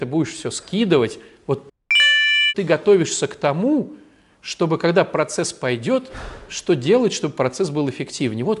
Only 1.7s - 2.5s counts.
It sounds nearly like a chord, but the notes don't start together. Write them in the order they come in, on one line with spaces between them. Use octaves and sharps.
D7 F#7 A6